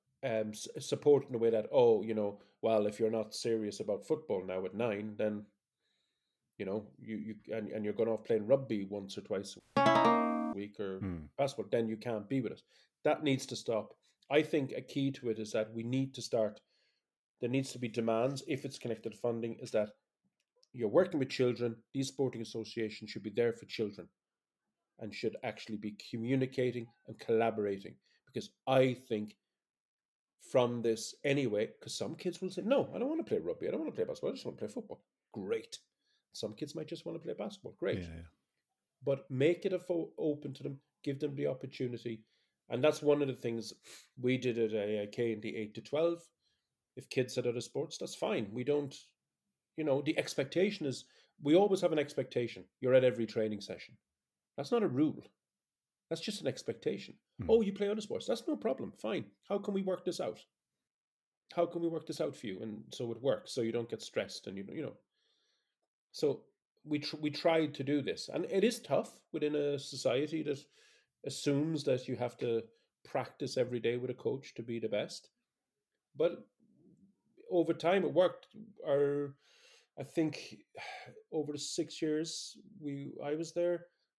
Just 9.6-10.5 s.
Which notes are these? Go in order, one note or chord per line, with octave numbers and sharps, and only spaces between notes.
C#4
E4
D#4
A#3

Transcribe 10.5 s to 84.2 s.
week or Hmm. basketball, then you can't be with us. That needs to stop. I think a key to it is that we need to start. There needs to be demands if it's connected to funding. Is that you're working with children? These sporting associations should be there for children, and should actually be communicating and collaborating. Because I think from this anyway, because some kids will say, "No, I don't want to play rugby. I don't want to play basketball. I just want to play football." Great. Some kids might just want to play basketball. Great Yeah, yeah. but make it a fo- open to them, give them the opportunity, and that's one of the things we did at AIK in the eight to twelve. If kids had other sports, that's fine. We don't, you know, the expectation is we always have an expectation. You're at every training session. That's not a rule. That's just an expectation. Hmm. Oh, you play other sports. That's no problem. Fine. How can we work this out? How can we work this out for you, and so it works, so you don't get stressed, and you know, you know. So we tr- we tried to do this, and it is tough within a society that assumes that you have to practice every day with a coach to be the best. But over time, it worked. Our, I think, over the six years we I was there,